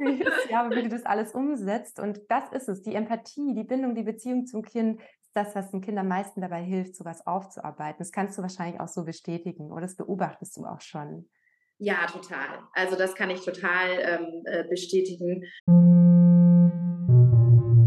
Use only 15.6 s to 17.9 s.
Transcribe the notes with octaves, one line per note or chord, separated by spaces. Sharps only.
F3
B2
A#2
A#2